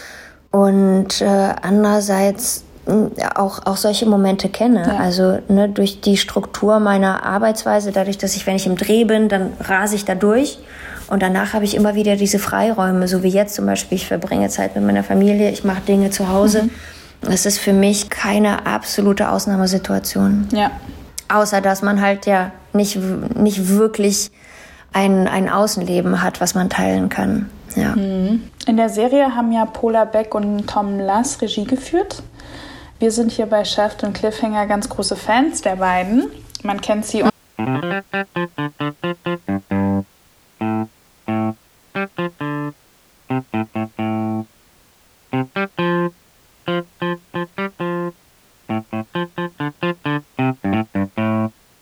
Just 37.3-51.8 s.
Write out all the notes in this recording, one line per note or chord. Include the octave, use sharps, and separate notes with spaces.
A2
C3
D3
F3
G3
G3
F3
D3
D3
F3
F3
G2
G2
A2
A2
G3
F3
D3
C3
A2
A2
A2
C3
G3
F3
F3
F3
F3
G3
F3
A2
A2
F3
F3
D3
F3
D3
C3
G2
A2
G2
A2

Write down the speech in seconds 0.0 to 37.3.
und äh, andererseits auch, auch solche Momente kenne. Ja. Also ne, durch die Struktur meiner Arbeitsweise, dadurch, dass ich, wenn ich im Dreh bin, dann rase ich da durch. Und danach habe ich immer wieder diese Freiräume, so wie jetzt zum Beispiel. Ich verbringe Zeit mit meiner Familie, ich mache Dinge zu Hause. Mhm. Es ist für mich keine absolute Ausnahmesituation. Ja. Außer dass man halt ja nicht, nicht wirklich ein, ein Außenleben hat, was man teilen kann. Ja. Mhm. In der Serie haben ja Pola Beck und Tom Lass Regie geführt. Wir sind hier bei Chef und Cliffhanger ganz große Fans der beiden. Man kennt sie mhm.